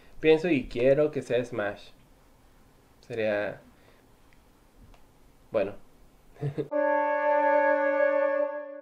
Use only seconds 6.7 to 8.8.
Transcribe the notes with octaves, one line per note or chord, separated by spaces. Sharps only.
D4 C#5